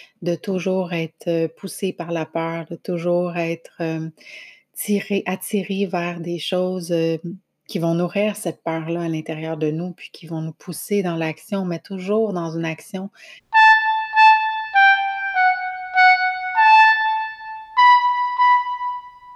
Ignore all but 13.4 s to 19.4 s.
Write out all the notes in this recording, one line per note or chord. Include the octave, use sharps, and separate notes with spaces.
A5
A5
G5
F#5
F#5
A5
B5
B5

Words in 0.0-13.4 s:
de toujours être euh, poussé par la peur, de toujours être tiré, attiré vers des choses qui vont nourrir cette peur-là à l'intérieur de nous, puis qui vont nous pousser dans l'action, mais toujours dans une action